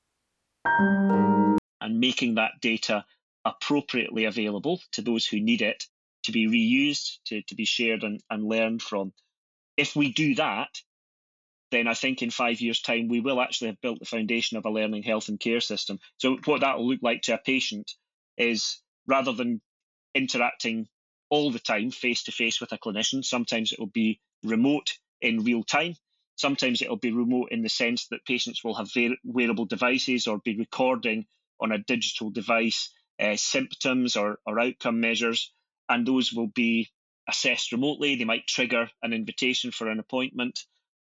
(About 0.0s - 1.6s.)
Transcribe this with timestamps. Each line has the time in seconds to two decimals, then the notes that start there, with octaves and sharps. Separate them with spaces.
0.65 A#5 G6
0.79 G3
1.09 G#2 A#4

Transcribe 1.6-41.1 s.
and making that data appropriately available to those who need it to be reused, to, to be shared and, and learned from. If we do that, then I think in five years' time, we will actually have built the foundation of a learning health and care system. So, what that will look like to a patient is rather than interacting all the time face to face with a clinician, sometimes it will be remote in real time. Sometimes it'll be remote in the sense that patients will have wearable devices or be recording on a digital device uh, symptoms or, or outcome measures and those will be assessed remotely. They might trigger an invitation for an appointment.